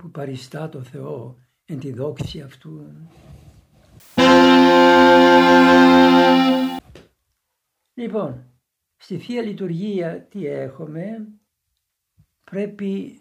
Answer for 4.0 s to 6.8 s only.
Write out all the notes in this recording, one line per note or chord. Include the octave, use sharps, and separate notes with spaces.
F3 C4